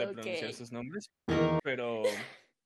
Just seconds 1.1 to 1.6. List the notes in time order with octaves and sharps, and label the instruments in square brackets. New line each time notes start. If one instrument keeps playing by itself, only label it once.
[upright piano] E2 E3 [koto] D#3 A#3 D#4 A#4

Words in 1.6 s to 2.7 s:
pero